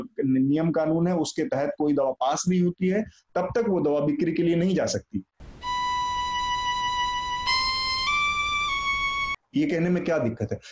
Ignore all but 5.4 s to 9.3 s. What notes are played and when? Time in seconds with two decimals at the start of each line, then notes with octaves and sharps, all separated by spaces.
5.63 B5
7.46 C6
8.07 D6
8.68 C#6